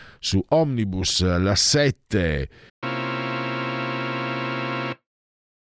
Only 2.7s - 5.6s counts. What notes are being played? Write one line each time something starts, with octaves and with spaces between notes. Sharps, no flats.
C3 A#3 C#4 E4 F4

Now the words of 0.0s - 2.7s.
su Omnibus, la 7